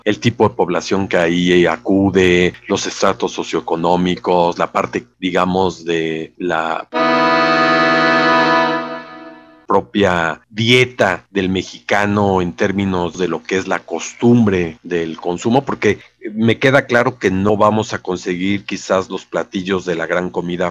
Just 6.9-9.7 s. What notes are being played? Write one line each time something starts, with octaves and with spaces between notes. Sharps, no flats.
D#3 B3 E4